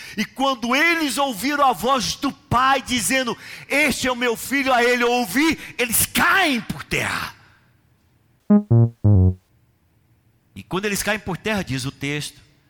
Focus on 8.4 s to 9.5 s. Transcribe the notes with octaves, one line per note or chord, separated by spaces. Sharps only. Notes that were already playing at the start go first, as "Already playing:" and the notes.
G#3
A#2
G#2
F#2